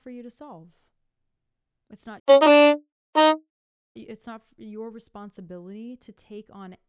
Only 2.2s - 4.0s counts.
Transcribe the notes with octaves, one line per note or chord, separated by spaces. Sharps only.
C#4
D#4
D4
D#4